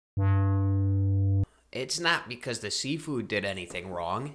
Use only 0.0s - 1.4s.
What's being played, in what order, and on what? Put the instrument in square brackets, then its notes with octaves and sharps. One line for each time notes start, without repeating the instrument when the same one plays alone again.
[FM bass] G2